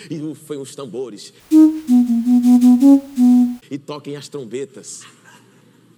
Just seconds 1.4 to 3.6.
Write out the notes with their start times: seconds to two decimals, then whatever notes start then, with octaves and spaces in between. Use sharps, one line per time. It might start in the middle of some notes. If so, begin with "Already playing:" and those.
1.51 D#4
1.88 B3
2.07 A#3
2.25 B3
2.43 B3
2.61 B3
2.80 C#4
3.17 B3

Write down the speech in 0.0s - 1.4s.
E foi os tambores.